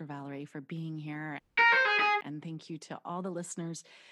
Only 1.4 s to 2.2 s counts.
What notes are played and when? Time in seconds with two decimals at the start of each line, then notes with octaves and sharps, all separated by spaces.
1.59 A#4
1.72 C5
1.86 G#4
2.00 G#4